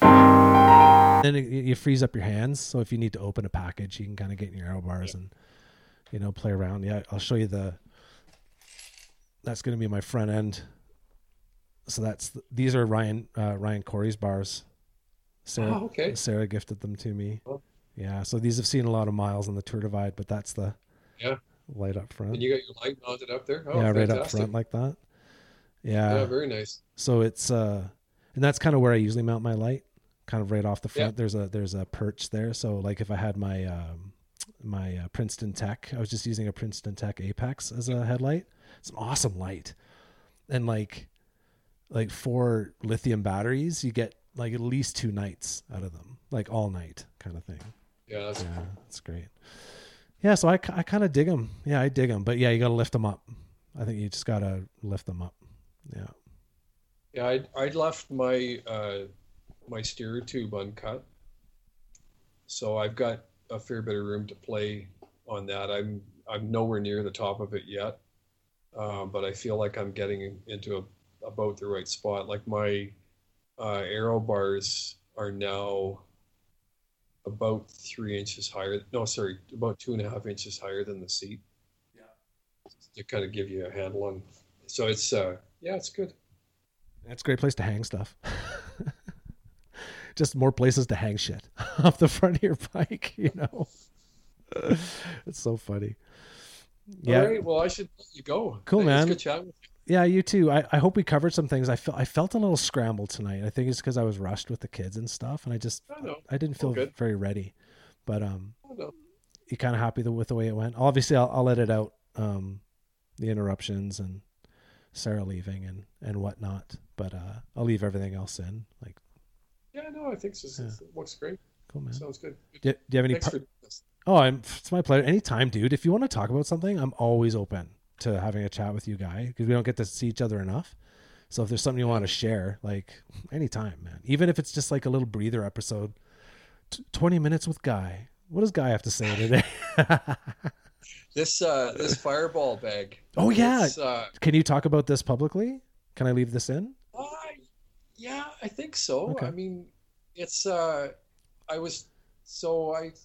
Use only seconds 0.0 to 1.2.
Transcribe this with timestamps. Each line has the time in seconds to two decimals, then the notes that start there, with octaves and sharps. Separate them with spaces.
0.02 G2 D#3 C4
0.55 G5
0.68 A#5
0.80 G5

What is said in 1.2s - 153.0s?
then it, it frees up your hands. So if you need to open a package, you can kind of get in your aero bars and you know play around. Yeah, I'll show you the. That's going to be my front end. So that's these are Ryan uh, Ryan Correy's bars. Sara, Oh, okay. Sara gifted them to me. Oh. Yeah, so these have seen a lot of miles on the Tour Divide, but that's the Yeah. light up front. and you got your light mounted up there. Oh, yeah, right up front like that. Yeah. Yeah, very nice. So it's uh and that's kind of where I usually mount my light, kind of right off the front. There's a there's a perch there. So like if I had my um my uh, Princeton Tech. I was just using a Princeton Tech Apex as a headlight. It's an awesome light, and like like four lithium batteries, you get like at least two nights out of them, like all night kind of thing. Yeah, that's Yeah, that's great. Yeah, so I, I kind of dig them. Yeah, I dig them, but yeah, you got to lift them up. I think you just got to lift them up. Yeah. Yeah, I I left my uh, my steerer tube uncut, so I've got a fair bit of room to play on that. I'm I'm nowhere near the top of it yet, uh, but I feel like I'm getting into a, about the right spot. Like my uh, aero bars are now about three inches higher. No, sorry, about two and a half inches higher than the seat. Yeah. To kind of give you a handle on. So it's uh, yeah, it's good. That's a great place to hang stuff. Just more places to hang shit off the front of your bike, you know. it's so funny. Yeah. All right. Well, I should let you go. Cool, Hey, man. Good chatting with you. Yeah, you too. I, I hope we covered some things. I felt I felt a little scrambled tonight. I think it's because I was rushed with the kids and stuff, and I just I. I didn't feel very ready. But um, you kind of happy with the way it went. Obviously, I'll, I'll edit out um, the interruptions and Sara leaving and and whatnot. But uh, I'll leave everything else in. Like, Yeah, no, I think so. It looks great. cool man. Sounds good. Do, do you have any? Par- oh, I'm, it's my pleasure. Anytime, dude. If you want to talk about something, I'm always open to having a chat with you, guy, because we don't get to see each other enough. So if there's something you want to share, like anytime, man. Even if it's just like a little breather episode, t- 20 minutes with Guy. What does Guy have to say today? This uh, this fireball bag. Oh, yeah. Uh, Can you talk about this publicly? Can I leave this in? uh, yeah, I think so. Okay. I mean, it's. Uh, I was so I